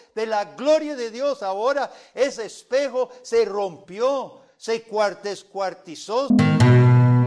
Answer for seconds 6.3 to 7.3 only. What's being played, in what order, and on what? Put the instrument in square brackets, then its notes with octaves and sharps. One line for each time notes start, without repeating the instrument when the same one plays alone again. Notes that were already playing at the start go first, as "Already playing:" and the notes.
Already playing: [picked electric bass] G#3 B3
[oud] D#3
B2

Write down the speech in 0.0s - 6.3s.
de la gloria de Dios. Ahora ese espejo se rompió, se cuartizó,